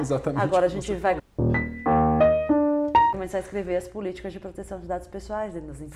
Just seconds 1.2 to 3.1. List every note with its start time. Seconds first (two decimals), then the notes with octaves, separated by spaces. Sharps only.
1.39 D#1
1.54 B6
1.86 D#2
2.20 D#5
2.49 D4
2.95 A#5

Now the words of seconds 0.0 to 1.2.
Exatamente. Agora a gente vai falou.